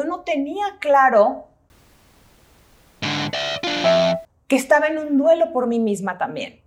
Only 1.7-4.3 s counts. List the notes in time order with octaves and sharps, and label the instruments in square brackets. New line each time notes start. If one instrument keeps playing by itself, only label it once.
[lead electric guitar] G#2 D3
D5 E5
D4 F4
[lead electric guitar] F2 [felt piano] E5